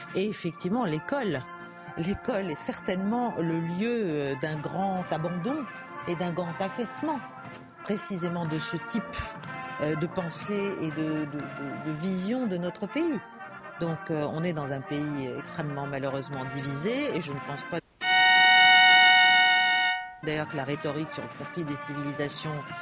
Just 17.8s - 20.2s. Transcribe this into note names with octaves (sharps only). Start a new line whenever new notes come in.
F#5 A#5